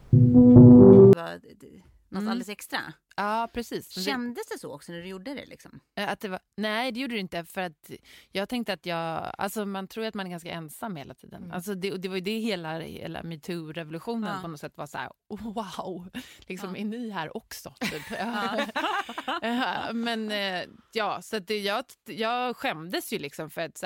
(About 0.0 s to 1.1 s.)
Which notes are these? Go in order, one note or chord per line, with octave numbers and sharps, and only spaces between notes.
B2
B3
B2
G3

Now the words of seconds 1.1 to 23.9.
var, det, något Mm. alldeles extra. Ja, precis. Kändes det så också när du gjorde det? Liksom? Eh, Att det var, nej, det gjorde det inte. För att jag tänkte att jag... Alltså man tror att man är ganska ensam hela tiden. Mm. Alltså det, det var ju det hela, hela metoo-revolutionen Ja. på något sätt var så här, wow, liksom, Ja. är ni här också? Typ. Eh, Men eh, ja, så att det, jag, jag skämdes ju liksom för att så